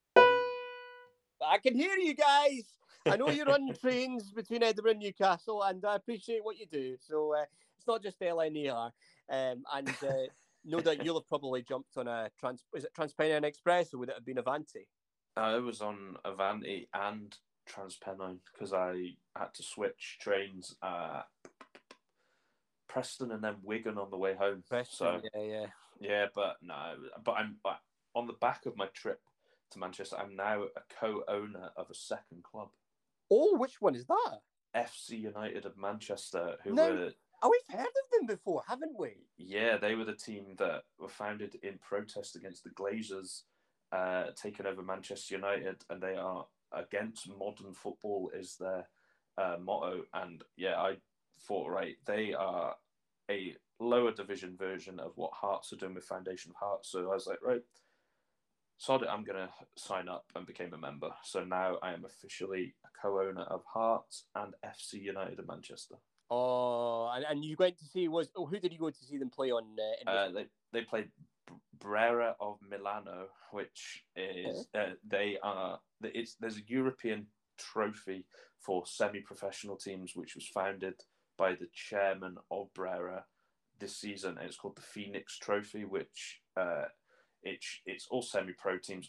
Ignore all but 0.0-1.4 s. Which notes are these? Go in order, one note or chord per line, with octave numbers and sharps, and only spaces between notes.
B4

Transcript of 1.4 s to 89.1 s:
I can hear you guys. I know you run trains between Edinburgh and Newcastle, and I appreciate what you do. So uh, it's not just LNER, um, and uh, no doubt you'll have probably jumped on a trans. Is it Transpennine Express or would it have been Avanti? I was on Avanti and Transpennine because I had to switch trains. Uh, Preston and then Wigan on the way home. Preston, so yeah, yeah, yeah. But no, but I'm but on the back of my trip to Manchester. I'm now a co-owner of a second club. Oh, which one is that? FC United of Manchester, who no. were. Oh, we've heard of them before, haven't we? Yeah, they were the team that were founded in protest against the Glazers uh, taking over Manchester United, and they are against modern football is their uh, motto. And yeah, I thought, right, they are a lower division version of what Hearts are doing with Foundation of Hearts. So I was like, right, sod it, I'm going to sign up and became a member. So now I am officially a co-owner of Hearts and FC United of Manchester. Oh, and, and you went to see was oh, who did you go to see them play on? Uh, uh, they they played Brera of Milano, which is uh, they are it's there's a European trophy for semi-professional teams, which was founded by the chairman of Brera this season. And it's called the Phoenix Trophy, which uh, it's it's all semi-pro teams,